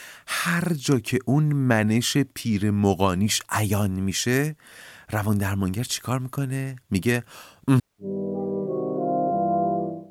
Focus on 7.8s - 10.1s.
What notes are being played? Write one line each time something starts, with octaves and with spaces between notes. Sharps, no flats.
G2 D#3 G3 B3
G4
C3 D#3 G3 C4 F#4
F4
G2 E3 G3 A#3